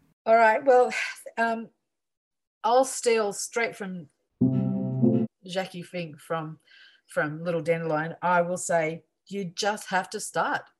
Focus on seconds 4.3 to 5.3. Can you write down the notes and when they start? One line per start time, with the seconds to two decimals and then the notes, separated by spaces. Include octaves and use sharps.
4.41 C3 G3 C4
5.01 A#2 A3 C4 F4